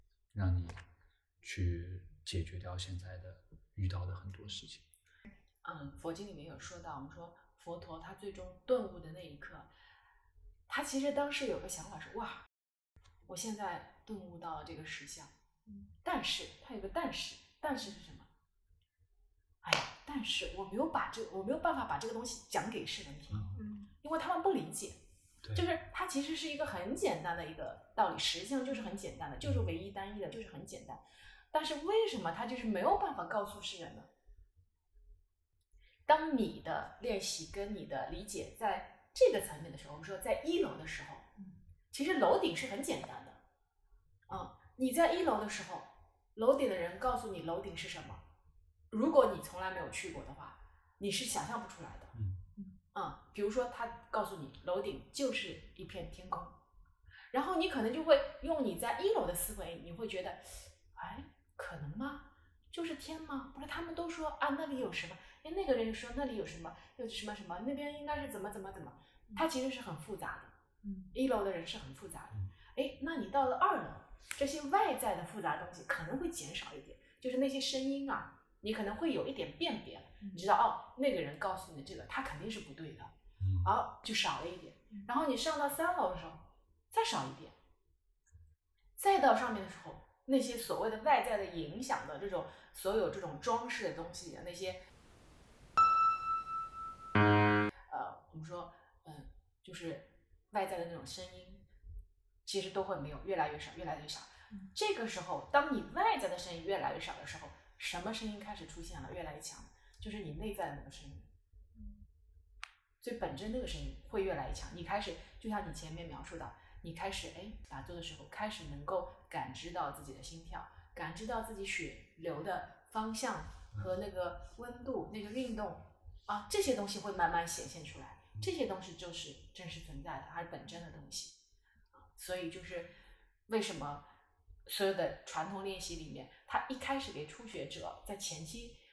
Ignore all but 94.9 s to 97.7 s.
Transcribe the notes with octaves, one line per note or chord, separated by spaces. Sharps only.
E6
G#2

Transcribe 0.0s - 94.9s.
让你去解决掉现在的遇到的很多事情。嗯，佛经里面有说到，我们说佛陀他最终顿悟的那一刻，他其实当时有个想法是：哇，我现在顿悟到了这个实相，嗯，但是他有个但是，但是是什么？哎呀，但是我没有把这，我没有办法把这个东西讲给世人听，嗯因为他们不理解。就是它其实是一个很简单的一个道理，实际上就是很简单的，就是唯一单一的，就是很简单。但是为什么它就是没有办法告诉世人呢？当你的练习跟你的理解在这个层面的时候，我们说在一楼的时候，其实楼顶是很简单的，啊、你在一楼的时候，楼顶的人告诉你楼顶是什么，如果你从来没有去过的话，你是想象不出来的。嗯嗯，比如说他告诉你楼顶就是一片天空，然后你可能就会用你在一楼的思维，你会觉得，哎，可能吗？就是天吗？不是他们都说啊那里有什么？哎，那个人说那里有什么，有什么什么，那边应该是怎么怎么怎么，它其实是很复杂的。嗯一楼的人是很复杂的嗯。哎，那你到了二楼，这些外在的复杂东西可能会减少一点，就是那些声音啊，你可能会有一点辨别你知道哦，那个人告诉你这个，他肯定是不对的，嗯哦，就少了一点嗯。然后你上到三楼的时候，再少一点，再到上面的时候，那些所谓的外在的影响的这种所有这种装饰的东西，那些